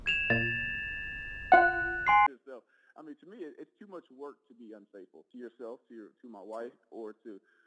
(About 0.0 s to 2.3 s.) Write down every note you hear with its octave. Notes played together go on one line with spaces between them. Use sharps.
G#6 E7 F7
A#2 A6
F4 F#5 F#6
G#5 C6 C7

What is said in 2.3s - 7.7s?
yourself. I mean, to me, it, it's too much work to be unfaithful to yourself, to your, to my wife, or to